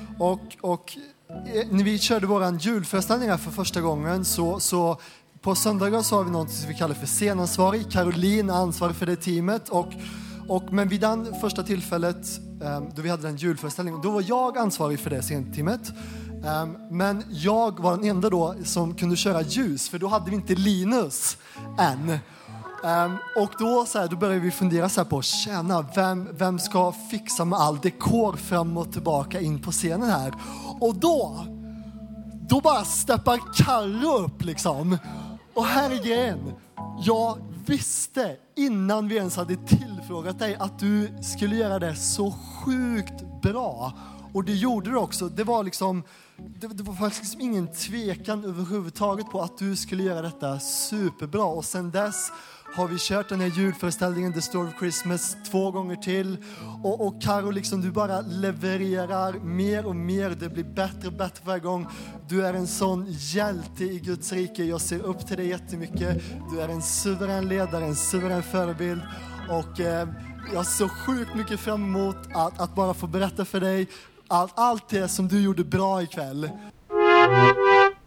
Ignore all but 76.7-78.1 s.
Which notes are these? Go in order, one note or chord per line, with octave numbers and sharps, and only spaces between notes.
F4 G#4
B2 G4 B4
G4 B4